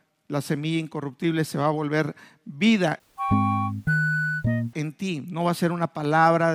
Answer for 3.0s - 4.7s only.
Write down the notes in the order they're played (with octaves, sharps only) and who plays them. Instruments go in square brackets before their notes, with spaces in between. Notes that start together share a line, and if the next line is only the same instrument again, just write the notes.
[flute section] G5 C#6
[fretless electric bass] G#2 G#3 C4
[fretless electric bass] D#3 [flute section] F#6
[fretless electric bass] A#2 A#3 [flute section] D#5